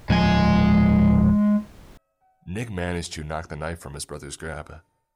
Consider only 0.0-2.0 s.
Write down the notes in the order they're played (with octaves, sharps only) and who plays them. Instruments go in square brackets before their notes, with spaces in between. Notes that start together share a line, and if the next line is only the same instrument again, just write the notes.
[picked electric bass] D1 F3 [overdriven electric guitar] G#3 G#5